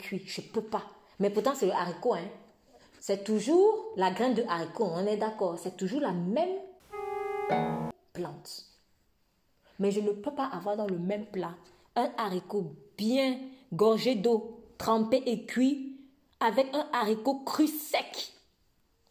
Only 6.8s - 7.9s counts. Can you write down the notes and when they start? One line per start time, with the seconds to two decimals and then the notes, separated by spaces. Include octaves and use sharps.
6.93 G4 G#4
7.49 D#2 E3 D5 F#5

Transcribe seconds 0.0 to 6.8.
cuit. Je ne peux pas. Mais pourtant, c'est le haricot, hein. C'est toujours la graine de haricot, on est d'accord. C'est toujours la même